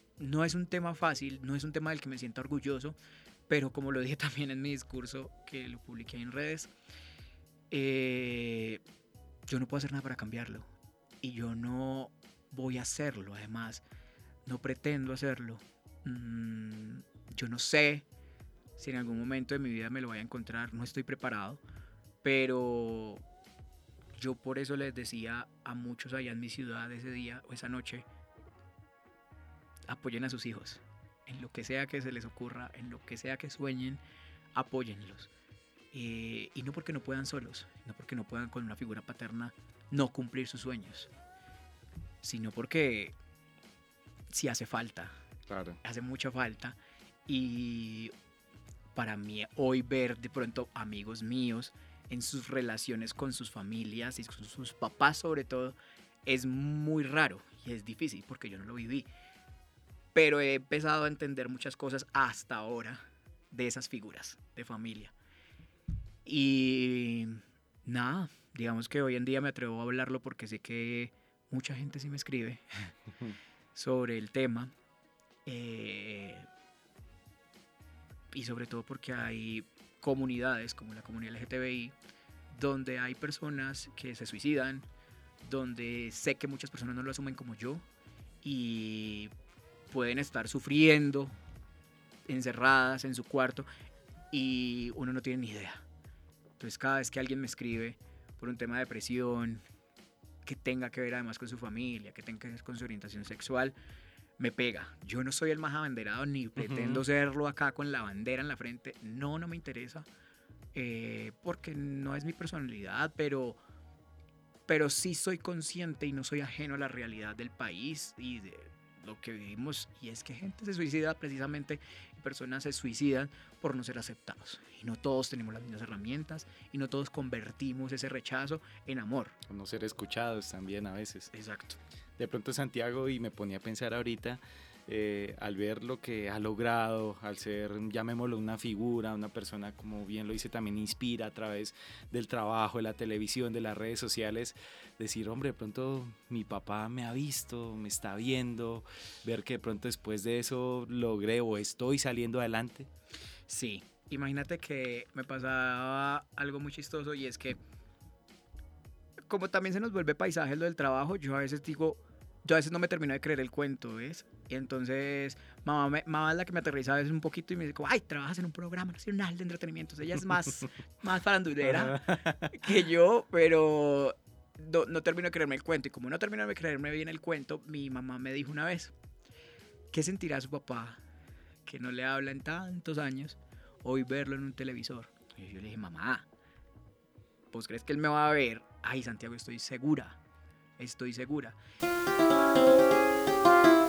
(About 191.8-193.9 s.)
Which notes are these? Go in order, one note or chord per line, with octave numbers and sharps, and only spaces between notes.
F4
G4
E4
C#4
C4
C#4
G4
G#4
G4
F4
E4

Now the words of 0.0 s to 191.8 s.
no es un tema fácil, no es un tema del que me sienta orgulloso, pero como lo dije también en mi discurso que lo publiqué en redes, eh, yo no puedo hacer nada para cambiarlo. Y yo no voy a hacerlo, además, no pretendo hacerlo. Mm, yo no sé si en algún momento de mi vida me lo voy a encontrar, no estoy preparado, pero yo por eso les decía a muchos allá en mi ciudad ese día o esa noche, apoyen a sus hijos. En lo que sea que se les ocurra, en lo que sea que sueñen, apóyenlos. Eh, y no porque no puedan solos, no porque no puedan con una figura paterna no cumplir sus sueños, sino porque si hace falta, Claro. hace mucha falta. Y para mí hoy ver de pronto amigos míos en sus relaciones con sus familias y con sus papás sobre todo es muy raro y es difícil porque yo no lo viví. Pero he empezado a entender muchas cosas hasta ahora de esas figuras de familia. Y nada, digamos que hoy en día me atrevo a hablarlo porque sé que mucha gente sí me escribe sobre el tema. Eh, y sobre todo porque hay comunidades como la comunidad LGTBI donde hay personas que se suicidan, donde sé que muchas personas no lo asumen como yo y pueden estar sufriendo encerradas en su cuarto y uno no tiene ni idea. Entonces cada vez que alguien me escribe por un tema de depresión, que tenga que ver además con su familia, que tenga que ver con su orientación sexual, me pega. Yo no soy el más abanderado ni pretendo serlo acá con la bandera en la frente. No, no me interesa. eh, porque no es mi personalidad, pero, pero sí soy consciente y no soy ajeno a la realidad del país y de lo que vivimos y es que gente se suicida precisamente personas se suicidan por no ser aceptados. Y no todos tenemos las mismas herramientas y no todos convertimos ese rechazo en amor. O no ser escuchados también a veces. Exacto. De pronto Santiago, y me ponía a pensar ahorita, eh, al ver lo que ha logrado, al ser, llamémoslo, una figura, una persona, como bien lo dice, también inspira a través del trabajo, de la televisión, de las redes sociales, decir, hombre, de pronto mi papá me ha visto, me está viendo, ver que de pronto después de eso logré o estoy saliendo adelante. Sí, imagínate que me pasaba algo muy chistoso y es que como también se nos vuelve paisaje lo del trabajo, yo a veces digo, yo a veces no me termino de creer el cuento, ¿ves? Y entonces mamá, mamá es la que me aterriza a veces un poquito y me dice, ay, trabajas en un programa nacional de entretenimiento. ella es más, más farandulera que yo, pero no, no, termino de creerme el cuento. Y como no termino de creerme bien el cuento, mi mamá me dijo una vez, ¿qué sentirá su papá que no le habla en tantos años hoy verlo en un televisor? Y yo le dije, mamá, ¿vos crees que él me va a ver? Ay, Santiago, estoy segura, estoy segura.